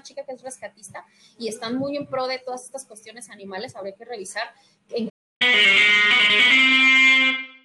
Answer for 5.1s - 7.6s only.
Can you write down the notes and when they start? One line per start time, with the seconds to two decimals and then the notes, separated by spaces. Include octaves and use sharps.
5.42 B3
5.54 G#3
5.65 G3
5.76 G#3
6.11 B3
6.20 G#3
6.30 G#3
6.39 B3
6.50 C4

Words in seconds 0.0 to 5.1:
chica que es rescatista y están muy en pro de todas estas cuestiones animales. Habría que revisar en